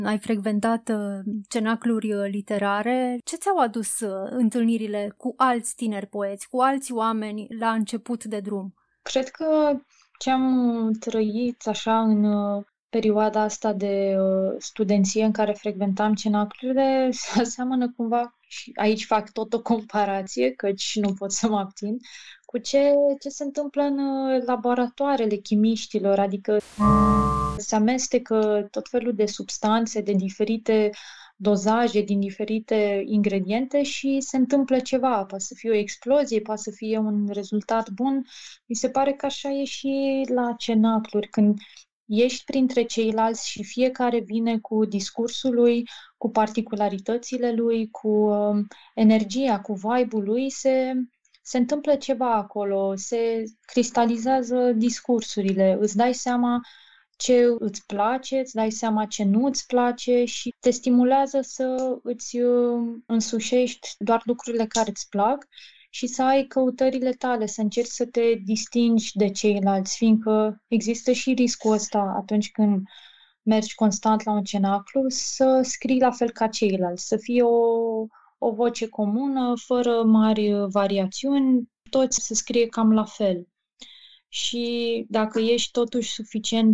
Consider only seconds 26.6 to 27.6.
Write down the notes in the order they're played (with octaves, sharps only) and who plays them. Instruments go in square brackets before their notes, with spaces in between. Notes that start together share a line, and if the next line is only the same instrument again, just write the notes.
[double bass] C2 D3 [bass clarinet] G#3 [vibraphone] C6 D6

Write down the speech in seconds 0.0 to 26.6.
ai frecventat uh, cenacluri uh, literare. Ce ți-au adus întâlnirile cu alți tineri poeți, cu alți oameni la început de drum? Cred că ce am trăit așa în perioada asta de studenție în care frecventam cenaclurile se aseamănă cumva, și aici fac tot o comparație, căci nu pot să mă abțin, cu ce, ce se întâmplă în uh, laboratoarele chimiștilor, adică